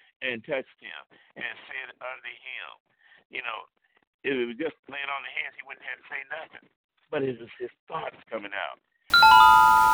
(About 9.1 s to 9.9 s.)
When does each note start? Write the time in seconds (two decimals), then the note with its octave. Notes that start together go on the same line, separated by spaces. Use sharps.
9.14 F6
9.22 A5
9.31 B5
9.40 D#6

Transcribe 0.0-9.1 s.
and touched him, and said unto him, You know, if it was just laying on the hands, he wouldn't have to say nothing. But it was his thoughts coming out.